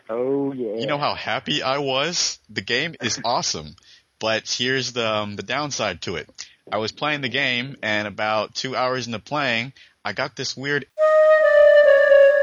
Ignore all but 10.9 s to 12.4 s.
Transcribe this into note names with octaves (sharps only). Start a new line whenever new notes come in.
D#5
D5
C#5
D5
C#5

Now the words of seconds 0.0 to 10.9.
Oh yeah. You know how happy I was? The game is awesome, but here's the um, the downside to it. I was playing the game, and about two hours into playing, I got this weird